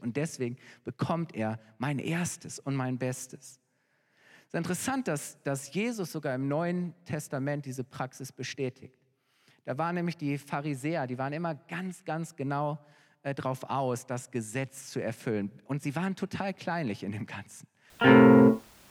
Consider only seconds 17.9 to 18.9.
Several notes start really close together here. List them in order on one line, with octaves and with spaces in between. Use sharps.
A#3 C3 A2